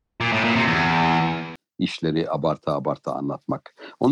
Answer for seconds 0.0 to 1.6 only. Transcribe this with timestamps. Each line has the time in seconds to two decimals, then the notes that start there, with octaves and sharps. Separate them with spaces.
0.21 A#2
0.32 A2
0.44 A#2
0.56 C3
0.68 E2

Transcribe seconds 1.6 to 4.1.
işleri abarta abarta anlatmak. Onun